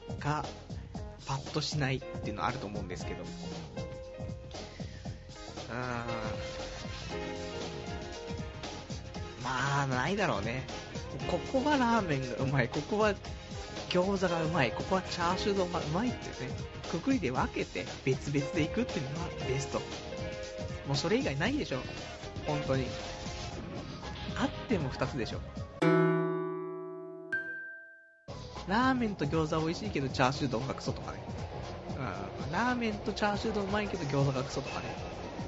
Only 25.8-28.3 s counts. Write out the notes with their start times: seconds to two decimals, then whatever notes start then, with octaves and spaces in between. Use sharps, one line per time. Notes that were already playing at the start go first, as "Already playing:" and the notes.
25.82 E3 D#4 F#4 B4
27.32 G6